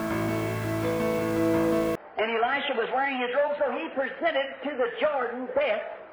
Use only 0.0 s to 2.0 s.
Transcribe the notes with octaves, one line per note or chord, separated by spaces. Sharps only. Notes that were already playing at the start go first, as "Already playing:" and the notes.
Already playing: A1 A2 A3 E4
A1 F#4
A3
A2
E4
A1 B4
A3
A2
E4
A1
A3